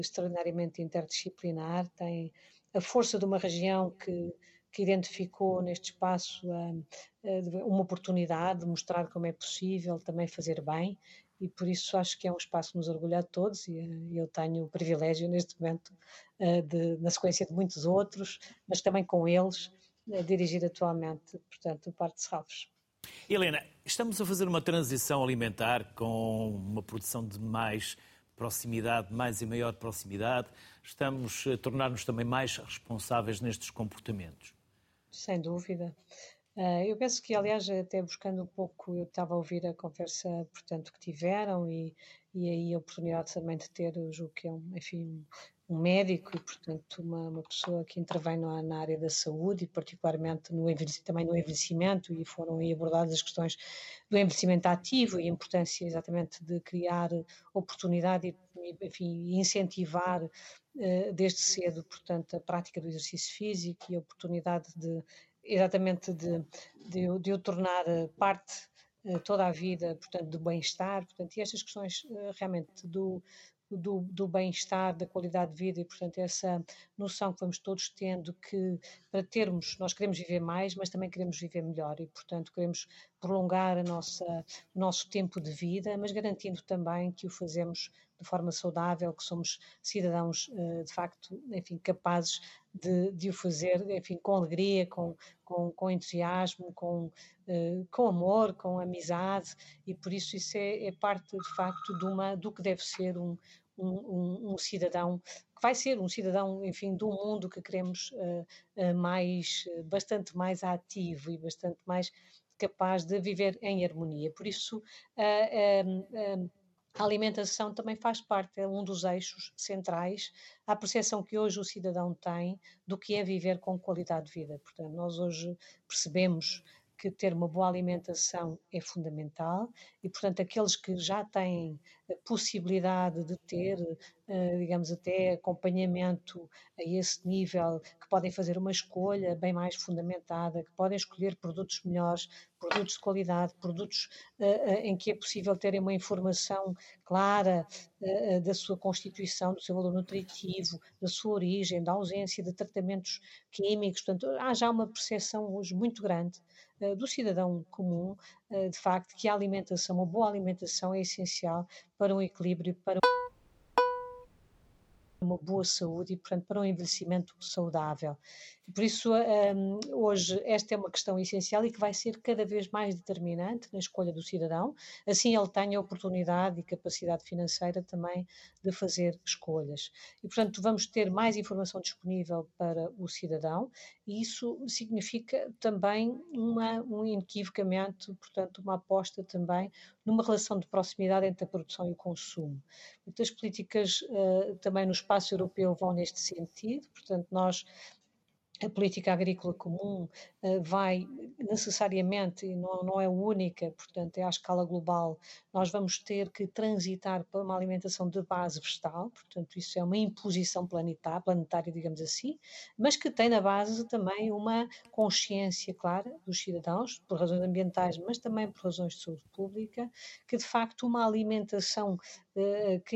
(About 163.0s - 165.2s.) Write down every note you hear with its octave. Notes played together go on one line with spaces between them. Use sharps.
B4
B4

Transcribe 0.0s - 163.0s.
extraordinariamente interdisciplinar, tem a força de uma região que, que identificou neste espaço uma oportunidade de mostrar como é possível também fazer bem e por isso acho que é um espaço que nos orgulha a todos e eu tenho o privilégio neste momento de, na sequência de muitos outros, mas também com eles, dirigir atualmente, portanto, o Parque de Serralves. Helena, estamos a fazer uma transição alimentar com uma produção de mais proximidade, mais e maior proximidade. Estamos a tornar-nos também mais responsáveis nestes comportamentos. Sem dúvida. Eh, eu penso que, aliás, até buscando um pouco, eu estava a ouvir a conversa, portanto, que tiveram e, e aí a oportunidade também de ter, o que é, um, enfim, um médico e, portanto, uma, uma pessoa que intervém na, na, área da saúde e particularmente no também no envelhecimento e foram aí abordadas as questões do envelhecimento ativo e a importância exatamente de criar oportunidade e, enfim, incentivar uh, desde cedo, portanto, a prática do exercício físico e a oportunidade de, exatamente de, de, de o tornar parte eh, toda a vida, portanto, do bem-estar, portanto, e estas questões eh, realmente do, do, do bem-estar, da qualidade de vida e, portanto, essa noção que vamos todos tendo que para termos, nós queremos viver mais, mas também queremos viver melhor e, portanto, queremos prolongar a nossa, o nosso tempo de vida, mas garantindo também que o fazemos de forma saudável, que somos cidadãos eh, de facto, enfim, capazes de, de o fazer, enfim, com alegria, com, com, com entusiasmo, com, eh, com amor, com amizade, e por isso isso é, é parte de facto de uma, do que deve ser um, um, um, cidadão que vai ser um cidadão, enfim, do mundo que queremos uh, uh, mais, bastante mais ativo e bastante mais capaz de viver em harmonia. Por isso, uh, a alimentação também faz parte, é um dos eixos centrais, à percepção que hoje o cidadão tem do que é viver com qualidade de vida. Portanto, nós hoje percebemos que ter uma boa alimentação é fundamental e, portanto, aqueles que já têm a possibilidade de ter, digamos, até acompanhamento a esse nível, que podem fazer uma escolha bem mais fundamentada, que podem escolher produtos melhores, produtos de qualidade, produtos eh, eh, em que é possível terem uma informação clara da sua constituição, do seu valor nutritivo, da sua origem, da ausência de tratamentos químicos. Portanto, há já uma percepção hoje muito grande eh, do cidadão comum, eh, de facto, que a alimentação, uma boa alimentação é essencial para um equilíbrio, para